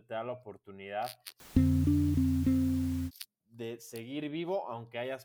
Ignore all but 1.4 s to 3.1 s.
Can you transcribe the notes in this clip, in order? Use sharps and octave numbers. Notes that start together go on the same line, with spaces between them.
F2 D3 C4
D4
C4
C4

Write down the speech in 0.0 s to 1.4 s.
te da la oportunidad